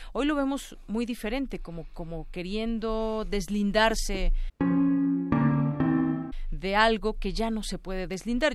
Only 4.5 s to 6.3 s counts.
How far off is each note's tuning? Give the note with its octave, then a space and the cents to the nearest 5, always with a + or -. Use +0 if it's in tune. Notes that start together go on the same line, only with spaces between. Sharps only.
F3 +0 C#4 +0
D3 +0 A#3 +0 C#4 -35
E3 -40 C4 +0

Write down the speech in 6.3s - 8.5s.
de algo que ya no se puede deslindar.